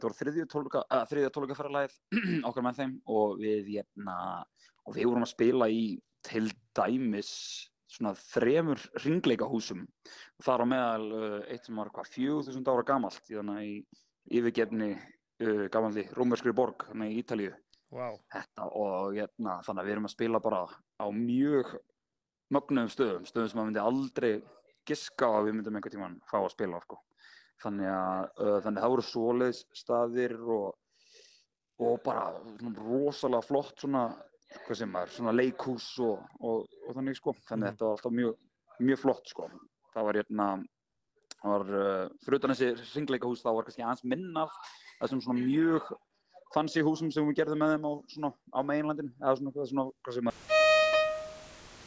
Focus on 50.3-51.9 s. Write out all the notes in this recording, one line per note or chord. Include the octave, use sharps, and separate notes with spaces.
D#5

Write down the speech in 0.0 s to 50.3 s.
Þetta var þriðja tóluka, uh, þriðja tólukaferðalagið okkar með þeim og við, hérna, og við vorum að spila í til dæmis svona þremur ringleikahúsum. Þar á meðal uh, eitt sem var hvað, 4000 ára gamalt í þannig í yfirgefni uh, gamalli rómverskri borg, þannig í Ítalíu Vá. þetta og hérna, þannig að við erum að spila bara á mjög mögnuðum stöðum, stöðum sem maður myndi aldrei giska á að við myndum einhvern tímann fá að spila sko. þannig að uh, þannig að það voru svoleiðs staðir og, og bara rosalega flott svona, er, svona leikhús og, og, og þannig sko, þannig að þetta var alltaf mjög, mjög flott sko, það var hérna það var, uh, fyrir utan þessi ringleikahús þá var kannski aðeins minna af þessum svona mjög fancy húsum sem við gerðum með þeim á, svona, á meginlandinu eða svona, hvað, sem